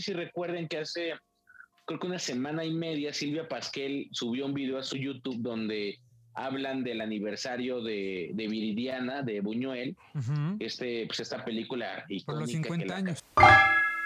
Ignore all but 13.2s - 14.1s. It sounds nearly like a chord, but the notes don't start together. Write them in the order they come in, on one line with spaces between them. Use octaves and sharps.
D6 C7 G5 E6 G#6